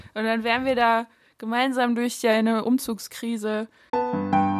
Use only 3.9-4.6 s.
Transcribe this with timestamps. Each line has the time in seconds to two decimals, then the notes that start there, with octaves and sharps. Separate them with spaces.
3.93 B3 A5
4.13 G2
4.33 G2 G5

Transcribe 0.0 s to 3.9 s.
Und dann wären wir da gemeinsam durch eine Umzugskrise.